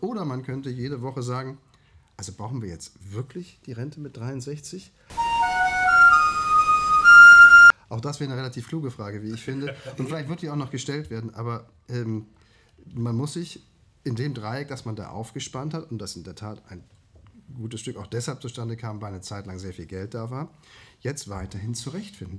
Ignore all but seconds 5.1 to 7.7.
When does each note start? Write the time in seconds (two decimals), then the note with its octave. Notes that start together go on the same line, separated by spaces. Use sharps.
5.18 A#5
5.42 F#5
5.64 F#5
5.87 F6
6.11 D#6
6.57 D#6
7.04 F6
7.49 F6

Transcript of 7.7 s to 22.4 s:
Auch das wäre eine relativ kluge Frage, wie ich finde. Und vielleicht wird die auch noch gestellt werden, aber ähm, man muss sich in dem Dreieck, das man da aufgespannt hat, und das in der Tat ein gutes Stück auch deshalb zustande kam, weil eine Zeit lang sehr viel Geld da war, jetzt weiterhin zurechtfinden.